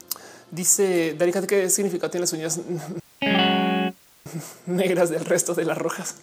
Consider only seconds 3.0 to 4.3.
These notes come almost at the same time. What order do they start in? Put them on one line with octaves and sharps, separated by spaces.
C#4 G#3 F#3 G4 F#4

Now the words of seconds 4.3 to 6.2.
negras del resto de las rojas?